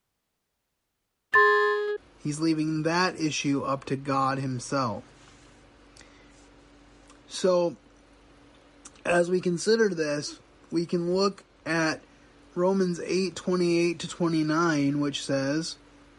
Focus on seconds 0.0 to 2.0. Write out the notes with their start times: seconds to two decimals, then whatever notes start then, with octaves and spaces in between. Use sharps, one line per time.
1.34 G#4 C6 A6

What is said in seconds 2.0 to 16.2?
he's leaving that issue up to God himself. So, as we consider this, we can look at Romans 8 28 to 29, which says,